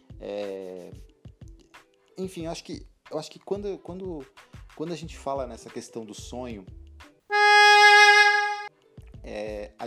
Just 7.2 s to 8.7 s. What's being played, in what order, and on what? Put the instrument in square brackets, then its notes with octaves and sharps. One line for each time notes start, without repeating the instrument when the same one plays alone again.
[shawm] G#4